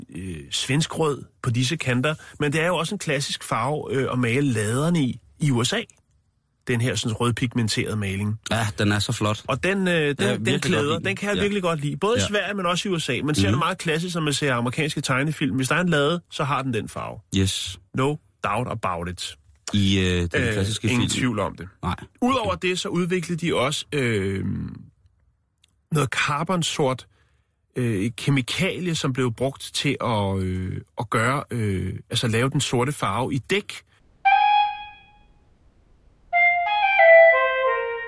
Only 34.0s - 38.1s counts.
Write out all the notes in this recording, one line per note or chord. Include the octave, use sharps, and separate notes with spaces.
G5
G#5
F5
G#5
G5
E5
C5
A#4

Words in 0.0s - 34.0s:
øh, svenskrød på disse kanter, men det er jo også en klassisk farve øh, at male laderne i i USA. Den her sådan rødpigmenterede maling. ja, den er så flot. Og den, øh, den, den klæder, den. kan jeg Ja. virkelig godt lide. Både i Ja. Sverige, men også i USA. Man ser mm. det meget klassisk, når man ser amerikanske tegnefilm. Hvis der er en lade, så har den den farve. Yes. No doubt about it. I øh, den klassiske ingen film. tvivl om det. Nej. Udover det, så udviklede de også øh, noget carbonsort øh, kemikalie, som blev brugt til at, øh, at gøre, øh, altså lave den sorte farve i dæk,